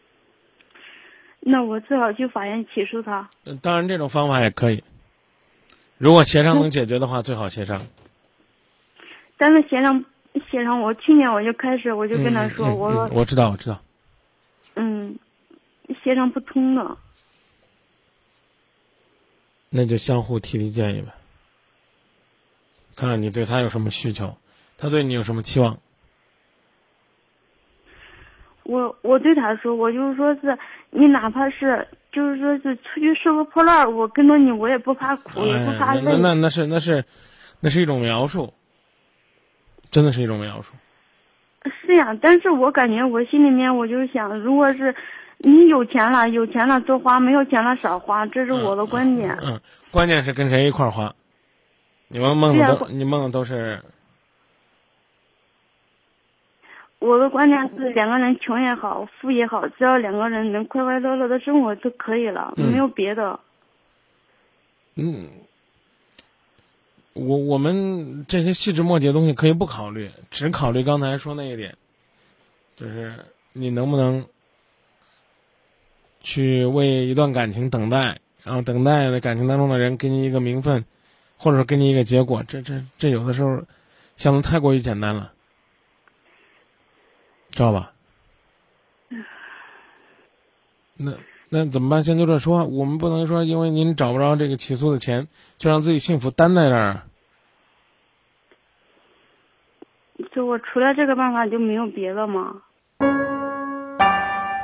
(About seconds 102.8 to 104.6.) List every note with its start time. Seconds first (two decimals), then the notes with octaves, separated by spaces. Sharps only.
103.01 C#4 C#5
104.00 G5 D6 A6 D7 F7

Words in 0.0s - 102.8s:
那我最好去法院起诉他。当然，这种方法也可以。如果协商能解决的话，最好协商。但是协商，协商，我去年我就开始，我就跟他说，我说，我知道，我知道。嗯，协商不通的。那就相互提提建议呗，看看你对他有什么需求，他对你有什么期望。我我对他说，我就是说是你哪怕是就是说是出去收个破烂我跟着你，我也不怕苦，也不怕累。那那那是那是，那是一种描述，真的是一种描述。是呀，但是我感觉我心里面我就想，如果是。你有钱了，有钱了多花，没有钱了少花，这是我的观点。嗯，关键是跟谁一块儿花。你们梦的都，你梦的都是。我的观点是，两个人穷也好，富也好，只要两个人能快快乐乐的生活就可以了，没有别的。嗯，我我们这些细枝末节的东西可以不考虑，只考虑刚才说那一点，就是你能不能。去为一段感情等待，然后等待的感情当中的人给你一个名分，或者说给你一个结果，这这这有的时候想的太过于简单了，知道吧？那那怎么办？先就这说，我们不能说因为您找不着这个起诉的钱，就让自己幸福担在这儿。就我除了这个办法就没有别的吗？